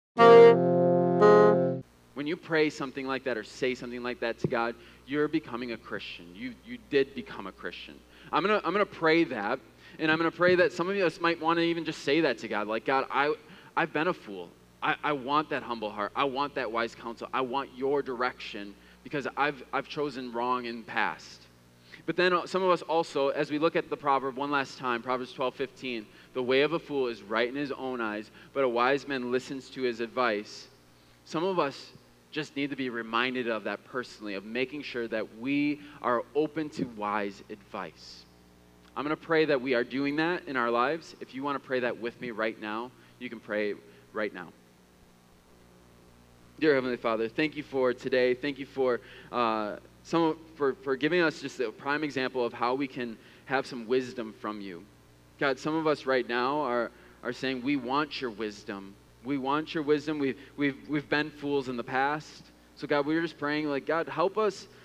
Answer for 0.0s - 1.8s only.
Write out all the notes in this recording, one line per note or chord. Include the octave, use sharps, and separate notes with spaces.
C3 F3 A#3
G#3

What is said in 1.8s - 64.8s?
When you pray something like that or say something like that to God, you're becoming a Christian. You, you did become a Christian. I'm going to I'm going to pray that, and I'm going to pray that some of us might want to even just say that to God. Like, God, I, I've been a fool. I, I want that humble heart. I want that wise counsel. I want your direction because I've, I've chosen wrong in the past. But then uh, some of us also, as we look at the proverb one last time, Proverbs 12, 15, the way of a fool is right in his own eyes, but a wise man listens to his advice. Some of us just need to be reminded of that personally, of making sure that we are open to wise advice. I'm going to pray that we are doing that in our lives. If you want to pray that with me right now, you can pray right now. Dear Heavenly Father, thank you for today. Thank you for uh, some for, for giving us just a prime example of how we can have some wisdom from you. God, some of us right now are, are saying, We want your wisdom. We want your wisdom. We've, we've, we've been fools in the past. So, God, we are just praying, like, God, help us,